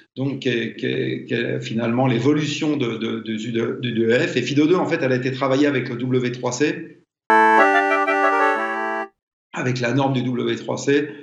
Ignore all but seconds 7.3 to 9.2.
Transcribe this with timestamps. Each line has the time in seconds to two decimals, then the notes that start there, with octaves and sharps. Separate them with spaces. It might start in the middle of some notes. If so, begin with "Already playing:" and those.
Already playing: A3 E4 A4
7.57 D4 G4 C#5 E5
7.74 D5 F5
7.90 E5 G5
8.07 D4 G4 E5 G5
8.23 C#5 E5
8.32 A#4
8.39 A4 C#5
8.55 A3 E4 G4